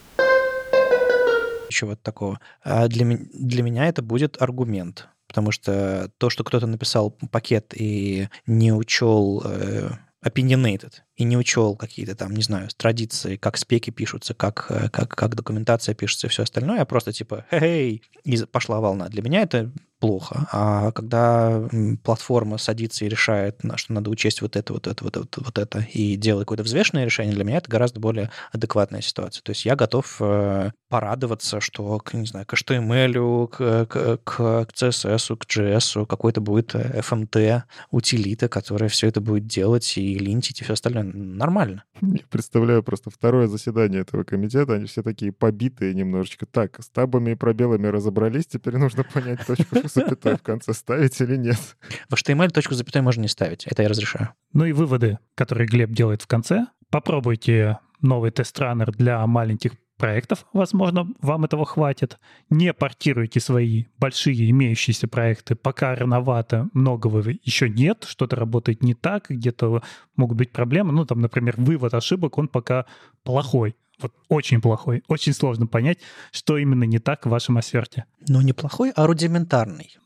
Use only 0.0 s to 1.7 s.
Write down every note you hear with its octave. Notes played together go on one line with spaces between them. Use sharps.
C5
C5
B4
B4
A#4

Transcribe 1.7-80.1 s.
чего-то такого. А для, для меня это будет аргумент, потому что то, что кто-то написал пакет и не учел э, opinionated и не учел какие-то там, не знаю, традиции, как спеки пишутся, как, э, как, как документация пишется и все остальное, а просто типа «хей-хей», и пошла волна. Для меня это плохо. А когда платформа садится и решает, что надо учесть вот это, вот это, вот это, вот это, и делает какое-то взвешенное решение, для меня это гораздо более адекватная ситуация. То есть я готов э, порадоваться, что, не знаю, к HTML, к, к, к CSS, к JS какой-то будет FMT, утилита, которая все это будет делать и линтить, и все остальное. Нормально. Я представляю просто второе заседание этого комитета, они все такие побитые немножечко. Так, с табами и пробелами разобрались, теперь нужно понять точку запятой в конце ставить или нет. В HTML точку запятой можно не ставить, это я разрешаю. Ну и выводы, которые Глеб делает в конце. Попробуйте новый тест-раннер для маленьких проектов, возможно, вам этого хватит. Не портируйте свои большие имеющиеся проекты, пока рановато, многого еще нет, что-то работает не так, где-то могут быть проблемы. Ну, там, например, вывод ошибок, он пока плохой. Вот очень плохой. Очень сложно понять, что именно не так в вашем осверте. Ну, не плохой, а рудиментарный.